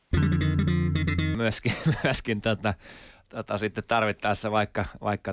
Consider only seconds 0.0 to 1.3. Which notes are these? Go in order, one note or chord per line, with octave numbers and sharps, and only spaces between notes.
F2 D3 F3
G3
F3
D#3
G3
F3
D#3
D3
D#3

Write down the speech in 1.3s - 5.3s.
myöskin, myöskin tota, tota, sitten tarvittaessa vaikka, vaikka